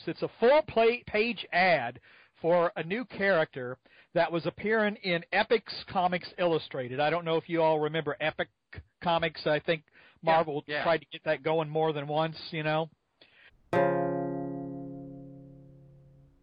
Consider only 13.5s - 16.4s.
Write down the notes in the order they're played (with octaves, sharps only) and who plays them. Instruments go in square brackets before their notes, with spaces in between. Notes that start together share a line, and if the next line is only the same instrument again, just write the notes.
[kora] C#3 F3